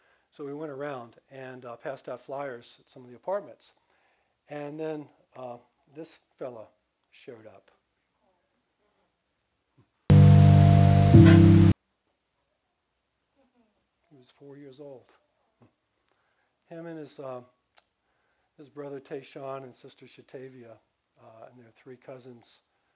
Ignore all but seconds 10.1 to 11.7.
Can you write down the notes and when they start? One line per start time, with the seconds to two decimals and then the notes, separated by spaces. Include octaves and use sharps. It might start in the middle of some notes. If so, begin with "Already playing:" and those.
Already playing: G2 D3
11.13 G2 E3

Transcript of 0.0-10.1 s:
So we went around and uh, passed out flyers at some of the apartments. And then uh, this fella showed up.